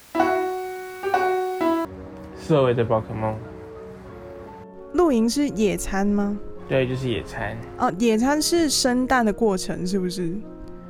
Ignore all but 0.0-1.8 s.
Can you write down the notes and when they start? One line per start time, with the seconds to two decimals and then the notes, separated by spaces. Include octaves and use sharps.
0.15 E4
0.20 F#4
1.03 G4
1.14 F#4
1.61 E4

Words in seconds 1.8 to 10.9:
色违的宝可梦。露营是野餐吗？对，就是野餐。哦，野餐是生蛋的过程，是不是？